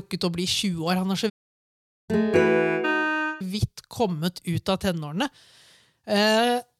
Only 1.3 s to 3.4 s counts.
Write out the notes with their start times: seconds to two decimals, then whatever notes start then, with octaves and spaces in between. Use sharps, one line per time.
2.10 G#3 A3
2.34 E3 F#4 B4
2.84 D#4